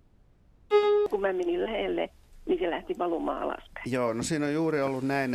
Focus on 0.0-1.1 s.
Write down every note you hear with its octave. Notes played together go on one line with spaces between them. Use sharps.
G#4